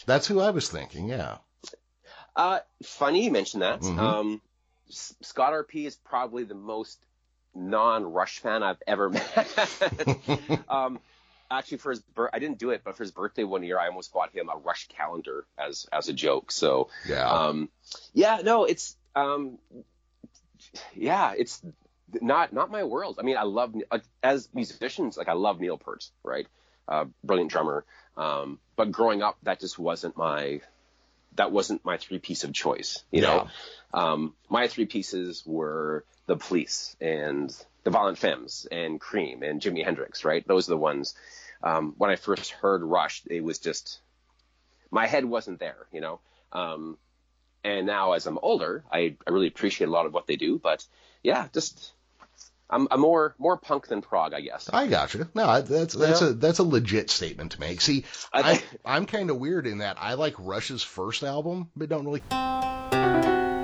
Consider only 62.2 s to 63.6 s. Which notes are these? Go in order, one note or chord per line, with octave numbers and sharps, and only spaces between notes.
C4
C4
C3 G4
F#4
E4
C3 F#4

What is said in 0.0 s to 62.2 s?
That's who I was thinking. Yeah. Uh, funny you mentioned that. Mhm. Um, S- Scott RP is probably the most non-Rush fan I've ever met. um, actually, for his bir- I didn't do it, but for his birthday one year, I almost bought him a Rush calendar as as a joke. So, Yeah. um, yeah, no, it's um, yeah, it's not not my world. I mean, I love as musicians, like I love Neil Peart, right? Uh, brilliant drummer. Um, but growing up, that just wasn't my that wasn't my three piece of choice. You know, um, my three pieces were the Police and the Violent Femmes and Cream and Jimi Hendrix. Right? Those are the ones. Um, when I first heard Rush, it was just my head wasn't there. You know. Um, and now as I'm older, I, I really appreciate a lot of what they do. But yeah, just I'm, I'm more more punk than prog, I guess. I got you. No, that's that's Yeah. a that's a legit statement to make. See, I- I, I'm kind of weird in that I like Rush's first album, but don't really